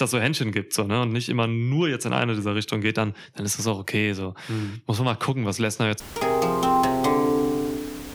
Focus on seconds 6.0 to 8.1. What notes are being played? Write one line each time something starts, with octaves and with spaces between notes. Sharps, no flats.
A#4
C3 G#4
F3
C4
C3
D3